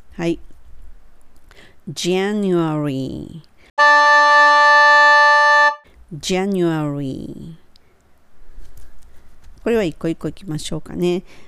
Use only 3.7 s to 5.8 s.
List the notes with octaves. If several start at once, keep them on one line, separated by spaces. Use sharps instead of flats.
D5 A5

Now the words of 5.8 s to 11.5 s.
January, これは一個一個いきましょうかね。